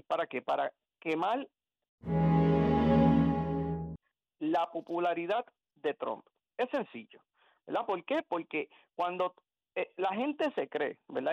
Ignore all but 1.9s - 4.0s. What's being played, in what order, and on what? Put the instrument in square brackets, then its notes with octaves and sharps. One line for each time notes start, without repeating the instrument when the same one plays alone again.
[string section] D#2 E3 G#3 C#4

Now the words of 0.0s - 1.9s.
¿Para qué? Para quemar